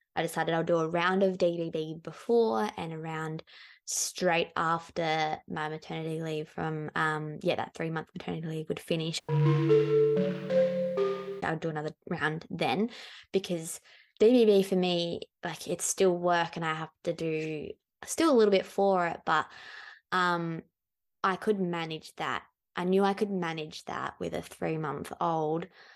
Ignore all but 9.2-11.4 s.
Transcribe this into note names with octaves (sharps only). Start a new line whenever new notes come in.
D3
E4
A4
F#3
C5
G4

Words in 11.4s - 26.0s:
i would do another round then because dbb for me like it's still work and i have to do still a little bit for it but um i could manage that. I knew i could manage that with a three month old